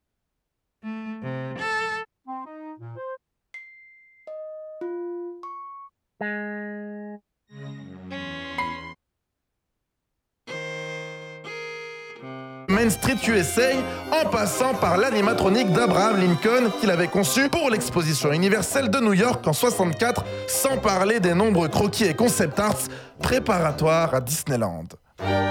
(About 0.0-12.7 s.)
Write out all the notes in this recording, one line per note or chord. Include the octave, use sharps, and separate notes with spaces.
A3
C3
A4
C4
D#4
A#2
C5
C7
D#5
F4
C#6
G#3
C#3 G#3 A#6
F#2
E2 C#4 C6
B5 C7
D#3 C5
G#4 A#4
C3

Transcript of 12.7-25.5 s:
Main Street USA, en passant par l'animatronique d'Abraham Lincoln qu'il avait conçu pour l'exposition universelle de New York en 64, sans parler des nombreux croquis et concept arts préparatoires à Disneyland.